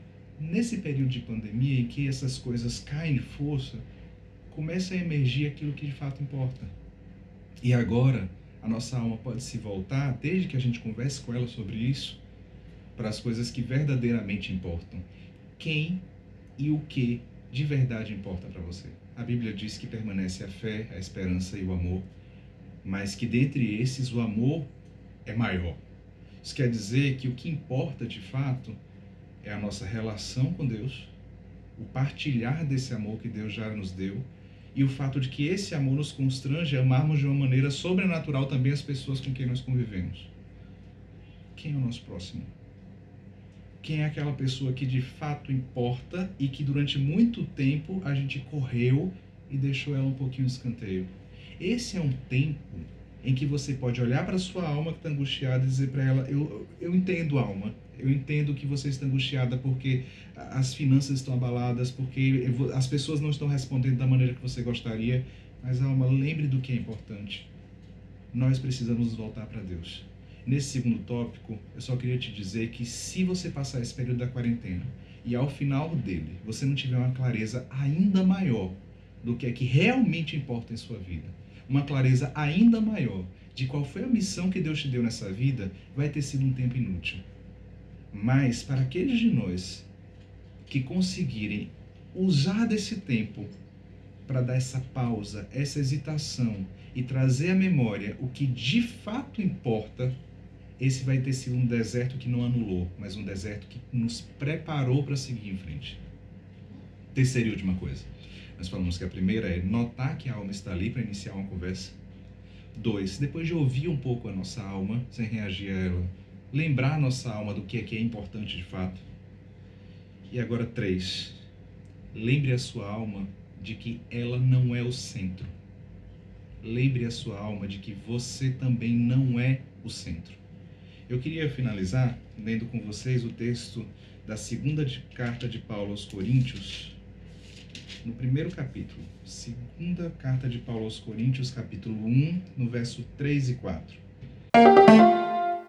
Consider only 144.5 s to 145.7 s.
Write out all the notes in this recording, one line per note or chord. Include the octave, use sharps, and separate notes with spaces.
A#3
G4
G4
A3
F4